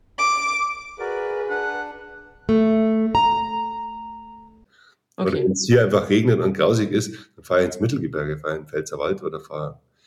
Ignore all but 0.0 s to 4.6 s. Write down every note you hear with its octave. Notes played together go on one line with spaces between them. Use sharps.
D6
F#4 G#4 A#4 B4 D5
D4 F#5
A3
A#5